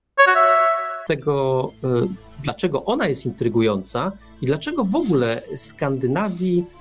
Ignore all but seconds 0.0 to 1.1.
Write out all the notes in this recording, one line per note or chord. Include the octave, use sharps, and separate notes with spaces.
C#5
F#4
E5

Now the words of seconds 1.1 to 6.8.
tego, e, dlaczego ona jest intrygująca i dlaczego w ogóle Skandynawii